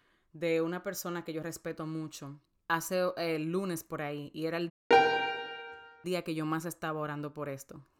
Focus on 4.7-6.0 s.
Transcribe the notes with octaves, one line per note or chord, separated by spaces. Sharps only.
A#4 G5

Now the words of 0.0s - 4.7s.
de una persona que yo respeto mucho hace el lunes por ahí y era el